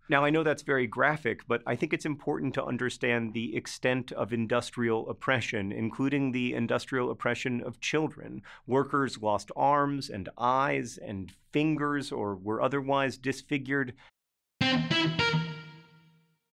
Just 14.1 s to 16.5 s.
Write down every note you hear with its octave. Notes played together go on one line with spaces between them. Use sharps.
C4
E4
A#4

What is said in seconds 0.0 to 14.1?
Now, I know that's very graphic, but I think it's important to understand the extent of industrial oppression, including the industrial oppression of children. Workers lost arms and eyes and fingers or were otherwise disfigured.